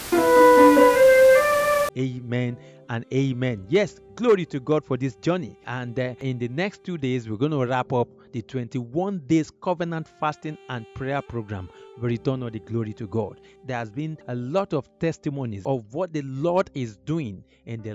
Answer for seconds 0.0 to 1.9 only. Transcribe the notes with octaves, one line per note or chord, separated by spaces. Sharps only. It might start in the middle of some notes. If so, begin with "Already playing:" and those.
F4
E4 B4
D#4
D4
C#4
C5
D5